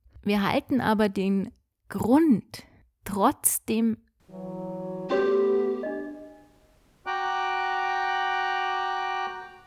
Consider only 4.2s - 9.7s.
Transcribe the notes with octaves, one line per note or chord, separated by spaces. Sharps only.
E3 F#3
A3 B3 C#4 F#4 G4 C#5
D4 D#5
F#4 G5 A#5 D6 F#6